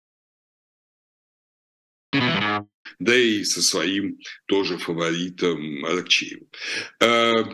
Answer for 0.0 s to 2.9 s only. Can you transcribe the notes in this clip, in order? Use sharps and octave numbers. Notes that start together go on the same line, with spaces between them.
C#3
B2
E3
G2
G#2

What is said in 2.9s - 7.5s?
да и со своим тоже фаворитом Аракчеевым. Э,